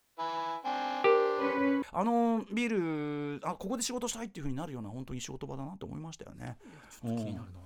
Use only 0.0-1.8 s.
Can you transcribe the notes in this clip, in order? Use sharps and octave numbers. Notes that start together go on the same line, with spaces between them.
E4 B4 G#5
C4 D4 G#5
D4 G4 A#4 C5
C#4 B4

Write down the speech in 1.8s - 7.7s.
あのビールあここで仕事したいっていうふうになるような本当に仕事場だなと思いましたよね。気になるな。